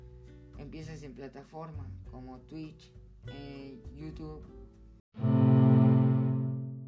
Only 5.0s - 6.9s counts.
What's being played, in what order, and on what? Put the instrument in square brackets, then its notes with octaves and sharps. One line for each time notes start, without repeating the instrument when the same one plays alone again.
[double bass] A2 C3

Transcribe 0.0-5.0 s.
Empiezas en plataformas como Twitch, eh, YouTube,